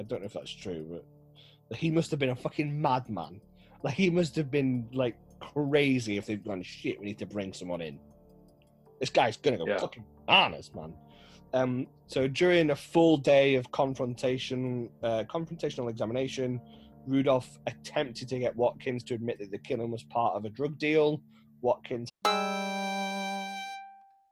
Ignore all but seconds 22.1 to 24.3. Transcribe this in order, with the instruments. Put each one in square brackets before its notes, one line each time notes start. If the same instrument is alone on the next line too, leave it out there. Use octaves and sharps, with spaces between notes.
[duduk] G3 [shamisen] G#3 [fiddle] G5 [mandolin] E6